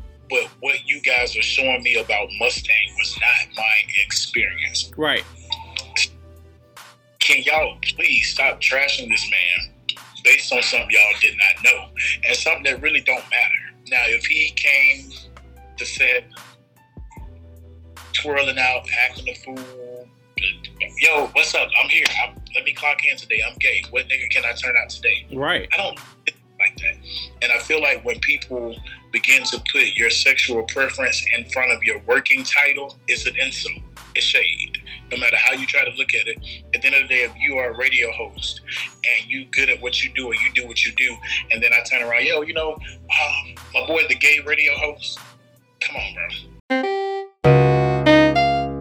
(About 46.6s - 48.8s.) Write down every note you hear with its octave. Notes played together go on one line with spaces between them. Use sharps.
C4
G4
C#2 F#4 D#7
D#4
F5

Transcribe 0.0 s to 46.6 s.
But what you guys are showing me about Mustang was not my experience. Right. Can y'all please stop trashing this man based on something y'all did not know and something that really don't matter? Now, if he came to set twirling out, acting a fool, yo, what's up? I'm here. I'm, let me clock in today. I'm gay. What nigga can I turn out today? Right. I don't like that. And I feel like when people begin to put your sexual preference in front of your working title, it's an insult. It's shade. No matter how you try to look at it, at the end of the day, if you are a radio host and you good at what you do or you do what you do, and then I turn around, yo, you know, um, my boy, the gay radio host, come on, bro.